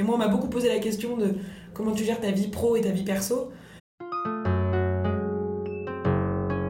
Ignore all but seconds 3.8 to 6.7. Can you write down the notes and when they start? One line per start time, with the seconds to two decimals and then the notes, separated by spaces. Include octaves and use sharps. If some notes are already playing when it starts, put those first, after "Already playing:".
4.00 F4
4.12 D#6
4.25 A3
4.45 F#2
4.73 F#4
5.04 G#3
5.66 E7
5.87 C4
6.05 F#1
6.50 C#4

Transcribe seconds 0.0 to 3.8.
Et moi, on m'a beaucoup posé la question de comment tu gères ta vie pro et ta vie perso.